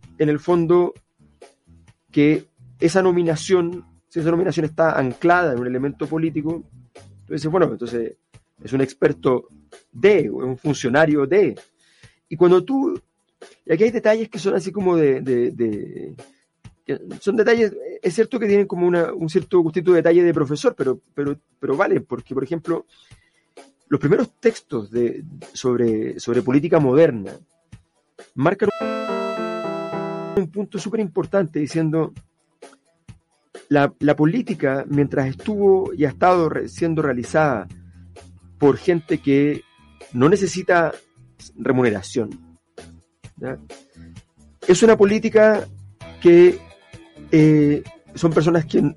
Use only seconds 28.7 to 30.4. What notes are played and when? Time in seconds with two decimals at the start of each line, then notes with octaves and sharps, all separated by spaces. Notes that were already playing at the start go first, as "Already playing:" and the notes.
Already playing: E5
28.80 A3 C4
29.08 G3 A#3
29.36 F3 A3
29.64 E3 G3
29.92 E3 G3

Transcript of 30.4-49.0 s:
un punto súper importante diciendo la, la política, mientras estuvo y ha estado siendo realizada por gente que no necesita remuneración, ¿ya? Es una política que eh, son personas que